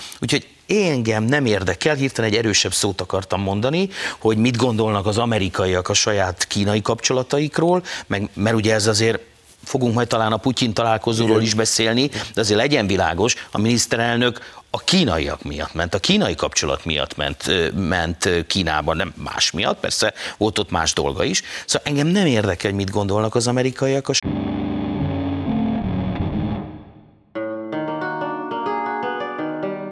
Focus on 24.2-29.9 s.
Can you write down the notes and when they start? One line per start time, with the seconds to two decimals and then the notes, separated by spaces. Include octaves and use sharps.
24.25 D2 G2 C3
25.00 F#2 D3 C#4
25.46 D#1 A3 C4
25.82 D#1 F#2
26.19 F2 G#2 C3 D#3
26.32 D#1 D2 G#2 G#3
27.35 A2
27.72 D#3
27.88 A#3
28.01 F#4
28.21 D4
28.51 A#3
28.66 G#4
28.86 F#4
29.03 B3
29.20 D5
29.38 D#3
29.63 G3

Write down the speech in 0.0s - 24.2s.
Úgyhogy engem nem érdekel, hirtelen egy erősebb szót akartam mondani, hogy mit gondolnak az amerikaiak a saját kínai kapcsolataikról, meg, mert ugye ez azért fogunk majd talán a Putyin találkozóról is beszélni, de azért legyen világos, a miniszterelnök a kínaiak miatt ment, a kínai kapcsolat miatt ment, ment Kínában, nem más miatt, persze volt ott más dolga is. Szóval engem nem érdekel, hogy mit gondolnak az amerikaiak a